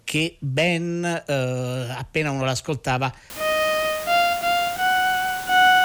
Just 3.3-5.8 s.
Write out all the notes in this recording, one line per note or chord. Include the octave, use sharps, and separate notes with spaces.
D#5
F5
F5
F#5
F#5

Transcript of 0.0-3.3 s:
che ben eh, appena uno l'ascoltava